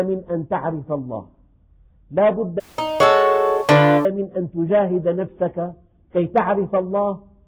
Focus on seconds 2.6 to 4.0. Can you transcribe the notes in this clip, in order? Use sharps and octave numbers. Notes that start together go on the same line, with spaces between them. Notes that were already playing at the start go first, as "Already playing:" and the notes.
D#4
G#3 F#4 A4 C#5
D3 D4 F4 B4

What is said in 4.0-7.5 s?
من أن تجاهد نفسك كي تعرف الله